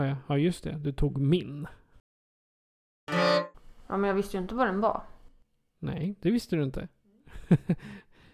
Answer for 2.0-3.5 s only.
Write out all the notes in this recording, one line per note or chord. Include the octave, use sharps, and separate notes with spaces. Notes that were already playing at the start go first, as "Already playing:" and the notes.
D3 F3 C#4